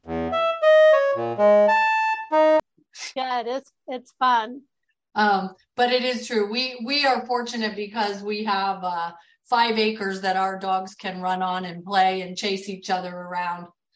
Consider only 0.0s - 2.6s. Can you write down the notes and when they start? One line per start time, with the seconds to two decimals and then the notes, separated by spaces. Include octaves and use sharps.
0.06 E2
0.32 E5
0.62 D#5
0.93 C#5
1.16 A#2
1.38 G#3
1.68 A5
2.32 D#4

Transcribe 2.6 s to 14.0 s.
Yeah, it is. It's fun. Um, but it is true. We we are fortunate because we have uh, five acres that our dogs can run on and play and chase each other around.